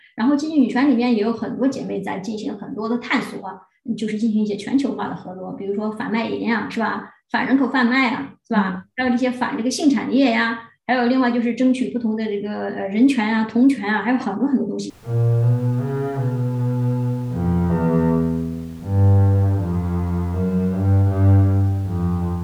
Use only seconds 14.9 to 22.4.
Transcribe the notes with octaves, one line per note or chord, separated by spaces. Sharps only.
A#2
B2
C#3
B2
F2
E2
G2
F2
F#2
G2
G2
F2